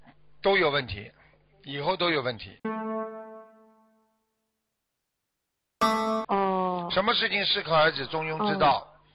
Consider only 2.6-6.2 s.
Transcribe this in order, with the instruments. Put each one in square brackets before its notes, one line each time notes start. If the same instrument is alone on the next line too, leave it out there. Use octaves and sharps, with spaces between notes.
[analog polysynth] A3
[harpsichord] A3 [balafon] D6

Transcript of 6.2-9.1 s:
哦什么事情适可而止，中庸之道。